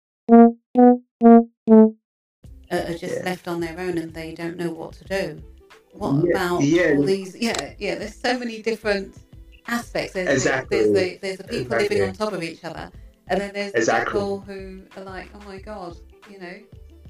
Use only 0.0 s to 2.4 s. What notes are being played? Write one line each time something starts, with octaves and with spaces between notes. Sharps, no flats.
A#3
B3
A#3
A3